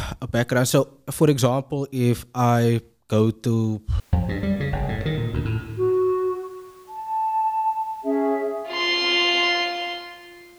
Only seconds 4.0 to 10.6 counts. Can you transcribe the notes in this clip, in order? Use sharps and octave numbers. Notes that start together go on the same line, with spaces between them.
F2
G2
G3
C#3
F#1
A2
D#3
A#2
D2
A2
F#4
A5
C#4 G#4 E5
F4 C6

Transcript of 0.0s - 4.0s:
a background. So, for example, if I go to